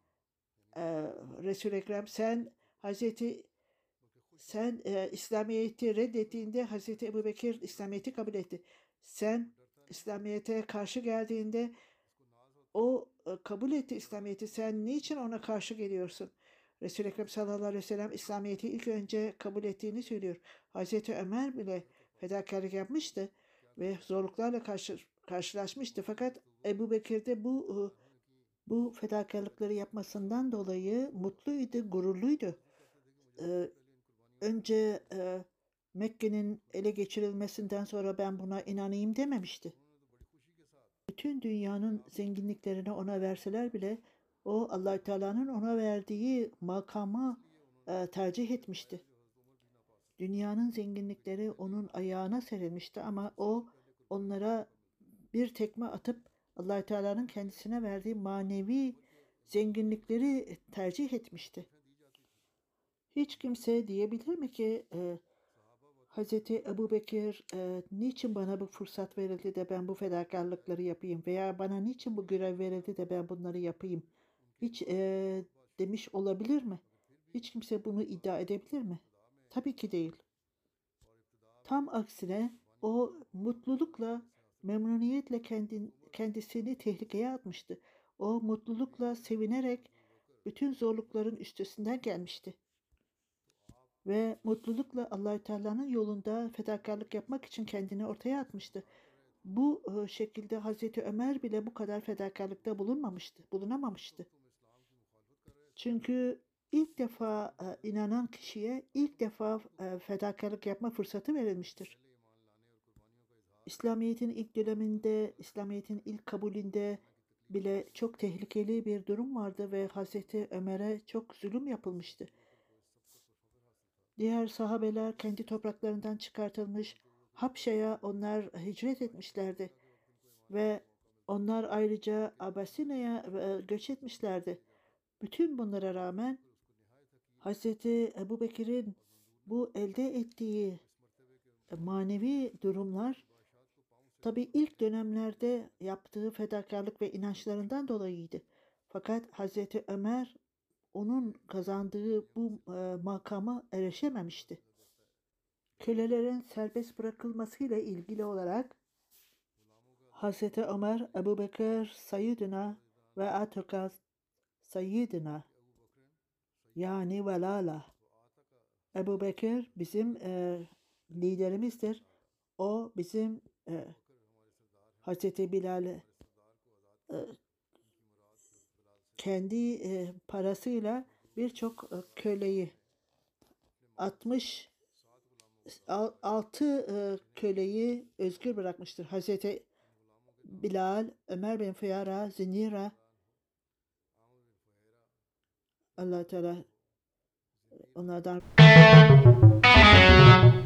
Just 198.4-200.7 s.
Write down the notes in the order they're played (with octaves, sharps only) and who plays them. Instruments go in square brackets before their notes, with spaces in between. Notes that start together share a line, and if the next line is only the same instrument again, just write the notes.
[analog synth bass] D#3 [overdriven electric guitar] A3
[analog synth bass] E3
D#3
C#3
B2
A2
[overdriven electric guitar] B3
[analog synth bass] E2 [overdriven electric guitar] A3
[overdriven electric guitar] G#3
[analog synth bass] F#2 [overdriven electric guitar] F#3
[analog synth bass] E2
C#3
B2
B2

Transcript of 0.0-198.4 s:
e, Resul-i Ekrem sen Hazreti sen e, İslamiyet'i reddettiğinde Hazreti Ebu Bekir İslamiyet'i kabul etti. Sen İslamiyet'e karşı geldiğinde o e, kabul etti İslamiyet'i. Sen niçin ona karşı geliyorsun? Resul-i Ekrem sallallahu aleyhi ve sellem İslamiyet'i ilk önce kabul ettiğini söylüyor. Hazreti Ömer bile fedakarlık yapmıştı ve zorluklarla karşı, karşılaşmıştı. Fakat Ebu Bekir de bu e, bu fedakarlıkları yapmasından dolayı mutluydu, gururluydu. Ee, önce e, Mekke'nin ele geçirilmesinden sonra ben buna inanayım dememişti. Bütün dünyanın zenginliklerini ona verseler bile o allah Teala'nın ona verdiği makama e, tercih etmişti. Dünyanın zenginlikleri onun ayağına serilmişti ama o onlara bir tekme atıp allah Teala'nın kendisine verdiği manevi zenginlikleri tercih etmişti. Hiç kimse diyebilir mi ki e, Hz. Ebu Bekir e, niçin bana bu fırsat verildi de ben bu fedakarlıkları yapayım veya bana niçin bu görev verildi de ben bunları yapayım hiç e, demiş olabilir mi? Hiç kimse bunu iddia edebilir mi? Tabii ki değil. Tam aksine o mutlulukla, memnuniyetle kendin, kendisini tehlikeye atmıştı. O mutlulukla, sevinerek bütün zorlukların üstesinden gelmişti ve mutlulukla Allahü Teala'nın yolunda fedakarlık yapmak için kendini ortaya atmıştı. Bu e, şekilde Hazreti Ömer bile bu kadar fedakarlıkta bulunmamıştı, bulunamamıştı. Çünkü ilk defa e, inanan kişiye ilk defa e, fedakarlık yapma fırsatı verilmiştir. İslamiyet'in ilk döneminde, İslamiyet'in ilk kabulünde bile çok tehlikeli bir durum vardı ve Hazreti Ömer'e çok zulüm yapılmıştı. Diğer sahabeler kendi topraklarından çıkartılmış, Habşa'ya onlar hicret etmişlerdi ve onlar ayrıca Abasine'ye göç etmişlerdi. Bütün bunlara rağmen Hazreti Ebu Bekir'in bu elde ettiği manevi durumlar tabi ilk dönemlerde yaptığı fedakarlık ve inançlarından dolayıydı. Fakat Hazreti Ömer onun kazandığı bu e, makama erişememişti. Kölelerin serbest bırakılmasıyla ilgili olarak Hazreti Ömer, Ebu Bekir, Sayyidina ve Atıka Sayyidina yani velala. Ebu Bekir bizim e, liderimizdir. O bizim e, Hazreti Bilal'i e, kendi e, parasıyla birçok e, köleyi 60 al- altı e, köleyi özgür bırakmıştır. Hazreti Bilal, Ömer bin Fiyara, Zinira Allah Teala onlardan